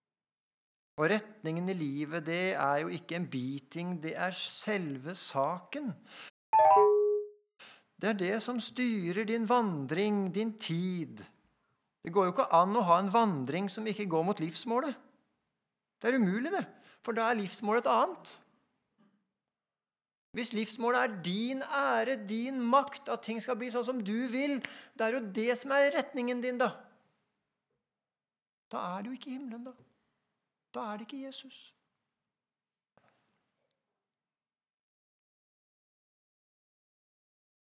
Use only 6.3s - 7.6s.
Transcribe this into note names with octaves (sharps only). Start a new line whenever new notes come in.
A5
D#5
G5
B5
G#4